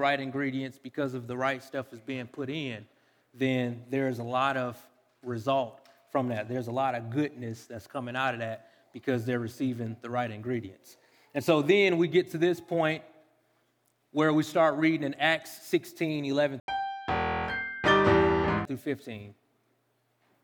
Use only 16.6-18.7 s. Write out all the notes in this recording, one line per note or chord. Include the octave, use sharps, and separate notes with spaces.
G5
E1
G6 C7
G1 G3 D#4 D6 A6 G7
E2 G2 G3
A1 G#2